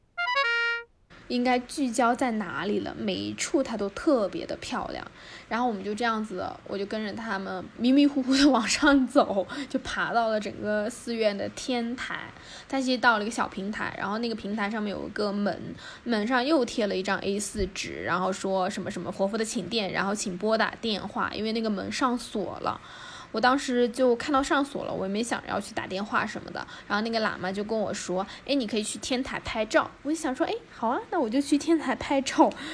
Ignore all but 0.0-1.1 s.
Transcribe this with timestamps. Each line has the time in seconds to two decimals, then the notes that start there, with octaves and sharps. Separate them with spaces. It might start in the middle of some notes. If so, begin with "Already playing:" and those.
0.18 F5
0.27 B5
0.35 C#5
0.44 A#4